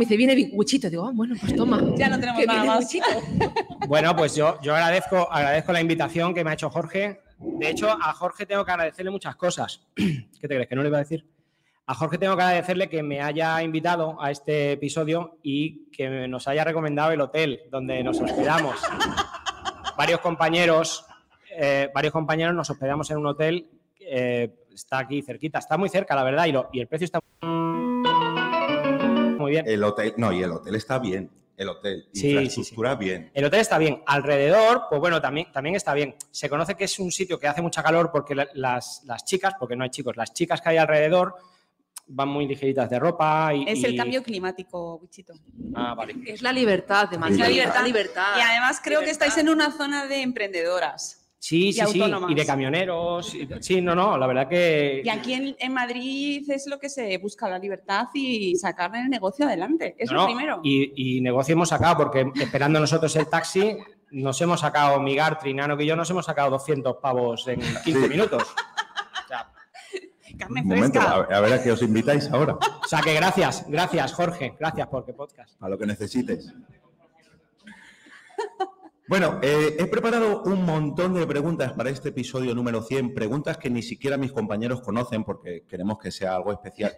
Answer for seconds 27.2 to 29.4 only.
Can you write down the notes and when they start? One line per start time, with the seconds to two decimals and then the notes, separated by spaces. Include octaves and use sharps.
27.43 E3
27.74 B3
28.05 E3 B4 B5
28.21 A#4 A#5
28.37 B3 F#4 F#5
28.52 E4 E5
28.61 C#5
28.68 D3 D4 D5
28.84 C#4 C#5
29.00 F#3 A#3 C#4 C#5
29.16 D4 D5